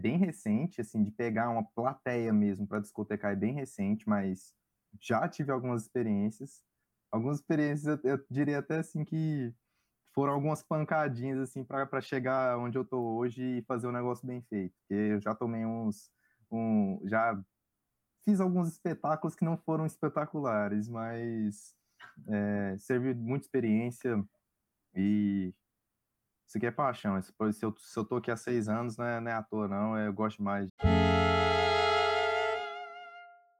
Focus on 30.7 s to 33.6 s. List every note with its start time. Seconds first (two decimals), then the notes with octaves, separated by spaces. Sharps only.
30.84 F2 A3 C#4 G#4 A4 E5 F5